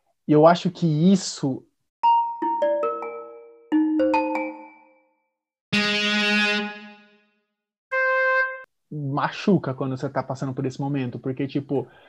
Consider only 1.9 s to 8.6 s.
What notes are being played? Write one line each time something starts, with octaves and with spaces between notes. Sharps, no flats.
A#5
E4
D5
A#4
G#5
D#4
C5
A5
G#5
G#3
C5